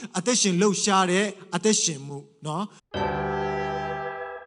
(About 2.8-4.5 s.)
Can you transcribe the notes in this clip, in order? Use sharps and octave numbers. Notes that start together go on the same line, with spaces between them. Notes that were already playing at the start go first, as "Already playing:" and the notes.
D2 G3 G4 B4 D5 E5 G#5 A5